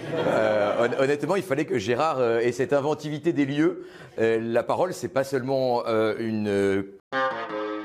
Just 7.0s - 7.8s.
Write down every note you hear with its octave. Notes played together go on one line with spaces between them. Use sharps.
C3
A2
G#2